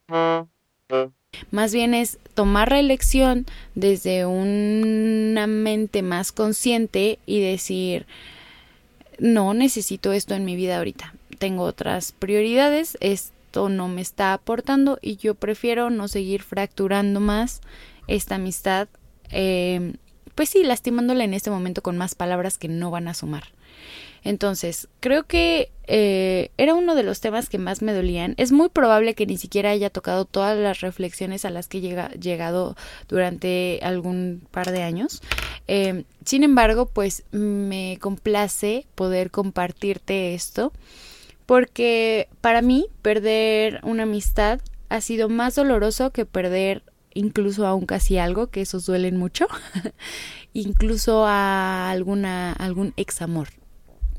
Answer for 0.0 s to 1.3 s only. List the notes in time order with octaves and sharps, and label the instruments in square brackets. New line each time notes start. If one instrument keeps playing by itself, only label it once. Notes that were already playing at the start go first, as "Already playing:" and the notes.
[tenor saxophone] E3
C3